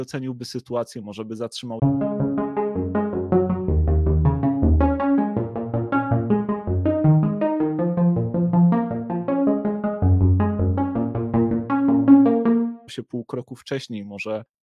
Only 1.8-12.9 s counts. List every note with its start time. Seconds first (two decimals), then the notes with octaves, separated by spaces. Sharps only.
1.82 C#3
2.01 G#3
2.20 C#3
2.38 G#3
2.57 G#3
2.75 F#2
2.95 G#3
3.13 F#2
3.32 F#3
3.50 F#3
3.68 D#2
3.88 D#2
4.06 D#2
4.25 C#3
4.43 C#3
4.62 D#2
4.80 C#4
5.00 C#4
5.18 G#3
5.37 A#2
5.56 A#2
5.74 A#2
5.92 C#4
6.11 A#2
6.30 G#3
6.49 G#3
6.67 F#2
6.85 D#4
7.04 D#3
7.23 G#3
7.41 D#4
7.60 D#3
7.79 F3
7.97 F3
8.16 A#2
8.34 F3
8.53 F3
8.72 A#3
8.91 A#2
9.10 F3
9.28 C#4
9.47 G#3
9.65 G#3
9.84 G#3
10.02 F#2
10.21 F#2
10.40 G#3
10.59 F#2
10.77 C#4
10.95 A#2
11.15 A#2
11.34 A#2
11.51 A#2
11.70 C#4
11.88 A#2
12.08 C#4
12.26 A#3
12.45 A#3